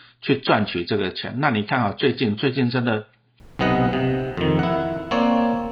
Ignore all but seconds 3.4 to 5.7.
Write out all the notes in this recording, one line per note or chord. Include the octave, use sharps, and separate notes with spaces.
B1 C3 B3 D#5 F#5
C3
F2 D#3
E4 F#5
A#3 C4 C#5 D5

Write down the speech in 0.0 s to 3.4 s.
去赚取这个钱。那你看啊，最近最近真的。